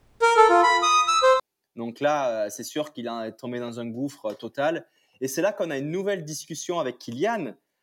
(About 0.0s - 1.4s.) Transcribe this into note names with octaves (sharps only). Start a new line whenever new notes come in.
A#4
A4
F4
B5
D#6
E6
C5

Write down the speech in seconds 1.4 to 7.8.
Donc là, euh, c'est sûr qu'il est tombé dans un gouffre total. Et c'est là qu'on a une nouvelle discussion avec Kylian